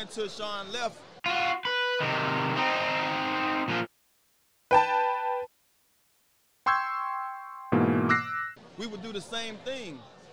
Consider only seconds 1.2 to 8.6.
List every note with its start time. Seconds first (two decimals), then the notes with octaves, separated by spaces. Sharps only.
1.26 F4 F#4
1.65 B4
2.00 C3 D#3
2.56 C4 D#4
3.68 A#2 F3
4.71 B4 G5 A5
6.66 G5 C6 C#6 E6 G6 G#6
7.72 G#2 B2 E3 A#3
8.09 D6 E6 F#6 A#6 C7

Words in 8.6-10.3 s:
we would do the same thing.